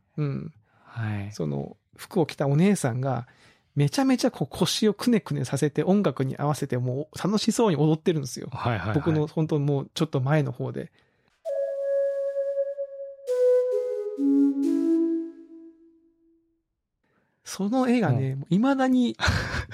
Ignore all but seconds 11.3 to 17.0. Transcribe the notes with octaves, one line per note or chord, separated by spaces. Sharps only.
E5
C#5
B4
G#4
C#4
E4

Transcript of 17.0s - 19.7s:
その絵がね、もう未だに、